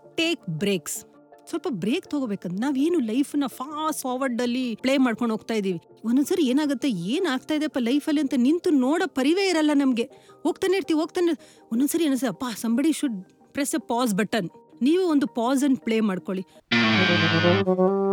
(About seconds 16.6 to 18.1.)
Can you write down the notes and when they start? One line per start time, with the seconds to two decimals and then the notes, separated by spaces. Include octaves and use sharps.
16.72 A#2
16.84 A2
16.95 G#2 F#3
17.07 F3
17.19 E3
17.30 E3
17.42 F3
17.53 G3
17.65 F#3
17.77 F#3
17.88 G3